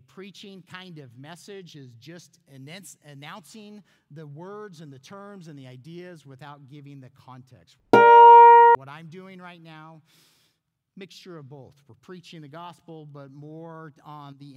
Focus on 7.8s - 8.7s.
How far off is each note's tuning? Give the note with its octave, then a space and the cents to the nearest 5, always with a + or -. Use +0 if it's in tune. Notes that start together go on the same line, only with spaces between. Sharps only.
A#4 +15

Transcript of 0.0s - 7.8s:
preaching kind of message is just announcing the words and the terms and the ideas without giving the context.